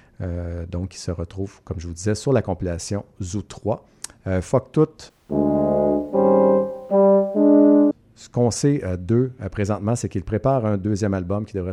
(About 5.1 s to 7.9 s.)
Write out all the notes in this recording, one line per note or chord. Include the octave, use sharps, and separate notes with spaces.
D2 G#3
G#1 G3 C#4 C5
G3
G#3 D4